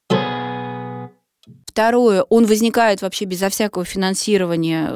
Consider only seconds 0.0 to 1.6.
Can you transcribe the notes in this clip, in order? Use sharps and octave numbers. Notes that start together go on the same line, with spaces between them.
B1 F#3 B3 G#4 A4 C5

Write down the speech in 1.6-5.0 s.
Второе, он возникает вообще безо всякого финансирования.